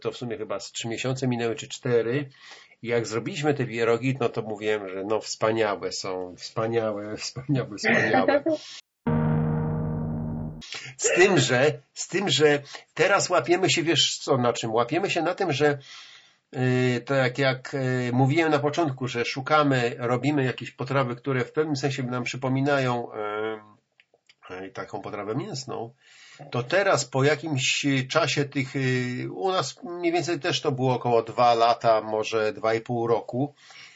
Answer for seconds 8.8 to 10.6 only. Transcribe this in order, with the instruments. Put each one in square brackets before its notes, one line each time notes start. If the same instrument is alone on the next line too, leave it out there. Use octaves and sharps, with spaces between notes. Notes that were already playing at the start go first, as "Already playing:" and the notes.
[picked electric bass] F#1 G#2 D#3 A#3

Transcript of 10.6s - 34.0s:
Z tym, że, z tym, że teraz łapiemy się, wiesz co, na czym? Łapiemy się na tym, że Yy, tak jak yy, mówiłem na początku, że szukamy, robimy jakieś potrawy, które w pewnym sensie nam przypominają yy, yy, taką potrawę mięsną, to teraz po jakimś czasie tych, y, u nas mniej więcej też to było około dwa lata, może dwa i pół roku,